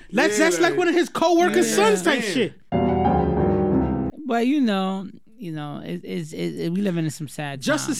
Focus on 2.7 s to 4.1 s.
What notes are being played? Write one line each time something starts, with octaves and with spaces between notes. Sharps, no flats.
E2 B2 G3 F5
F#5
D2 C#3 F3 G5
G2 D#3 F#3
C#2 C3 E3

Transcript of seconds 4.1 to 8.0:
But you know, you know, it, it's it, it, we living in some sad Justice